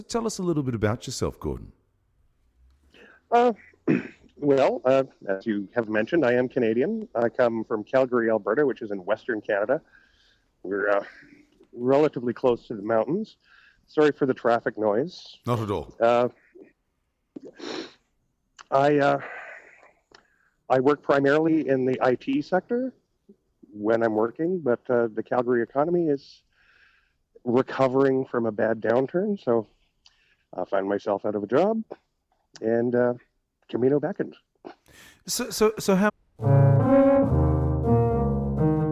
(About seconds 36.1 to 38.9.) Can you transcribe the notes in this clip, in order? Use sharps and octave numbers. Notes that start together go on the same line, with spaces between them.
A2 C#3
C4 C#4
D#2 C3
A#2 A#3
C#2
D#3